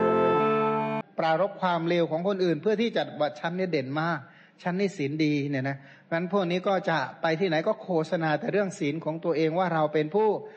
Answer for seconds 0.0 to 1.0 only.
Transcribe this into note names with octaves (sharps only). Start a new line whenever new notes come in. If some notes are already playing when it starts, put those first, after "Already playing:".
Already playing: C3 F3 A3 A4
D3 A3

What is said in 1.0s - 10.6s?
ปรารบความเลวของคนอื่น เพื่อที่จะว่าฉันเนี่ยเด่นมากฉันนี่ศีลดีเนี่ยนะงั้นพวกนี้ก็จะไปที่ไหนก็โฆษณาแต่เรื่องศีลของตัวเองว่าเราเป็นผู้